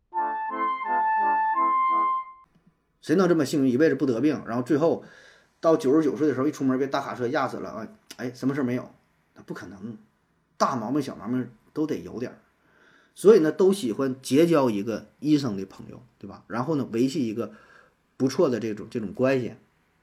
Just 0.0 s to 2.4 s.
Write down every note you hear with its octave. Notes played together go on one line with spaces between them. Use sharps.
A3 D4 F4 A5
A3 C4 E4 C6
G#3 B3 F4 A5
G#3 D4 F4
A3 C4 E4 C6
G#3 B3 E4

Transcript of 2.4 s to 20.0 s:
谁能这么幸运一辈子不得病？然后最后到九十九岁的时候一出门被大卡车压死了啊！哎，什么事没有？那不可能，大毛病小毛病都得有点儿。所以呢，都喜欢结交一个医生的朋友，对吧？然后呢，维系一个不错的这种这种关系啊。